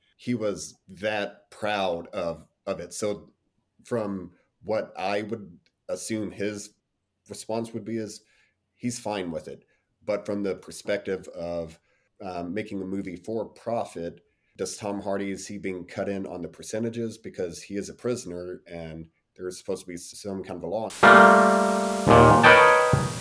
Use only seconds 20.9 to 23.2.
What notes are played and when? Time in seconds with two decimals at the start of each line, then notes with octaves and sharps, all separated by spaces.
21.03 G3 A3 A#3 F4
22.08 D#2 A#2
22.44 A#4 B4 C#5 D#5 G5 A5